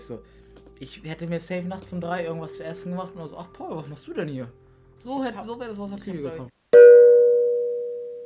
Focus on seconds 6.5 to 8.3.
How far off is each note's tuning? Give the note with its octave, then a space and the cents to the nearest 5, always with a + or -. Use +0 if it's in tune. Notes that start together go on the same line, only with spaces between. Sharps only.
B4 -40 D5 +0